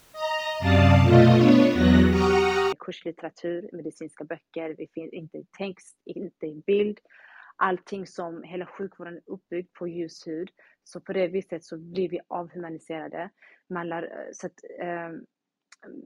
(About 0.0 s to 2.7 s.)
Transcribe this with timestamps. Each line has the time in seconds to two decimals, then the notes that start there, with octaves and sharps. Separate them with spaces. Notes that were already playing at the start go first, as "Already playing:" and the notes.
0.13 D#5 A#5
0.60 F#2 C3 D5 F5 A5 D#6
1.01 B2 A3 F4 D#5
1.35 B3 D4 C#5
1.71 E2 F#3 B3 F#6 A#6
2.10 G4 F#5 A#5 C#6 D#6 F6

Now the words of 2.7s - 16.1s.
i kurslitteratur, medicinska böcker, vi finns inte i text, inte i bild. Allting som hela sjukvården är uppbyggd på ljushud. Så på det viset så blir vi avhumaniserade. Man lär, eh, så att, eh,